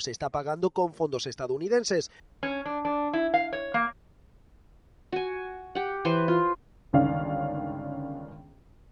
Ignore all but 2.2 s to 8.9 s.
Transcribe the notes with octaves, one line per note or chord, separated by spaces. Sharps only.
C#4
D4
D4
E4
F5
C#5
A#3
F#4 G#5
G4 F#5
E3 B4 C5 C6
F4
G1 C#2 D#3 C#4 D4 F5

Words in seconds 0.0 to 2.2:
se está pagando con fondos estadounidenses.